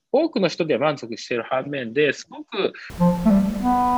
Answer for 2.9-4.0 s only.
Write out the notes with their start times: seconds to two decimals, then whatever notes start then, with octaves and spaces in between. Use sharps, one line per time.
3.00 F3
3.26 A3
3.30 G3
3.61 B3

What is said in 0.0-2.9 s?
多くの人では満足している反面ですごく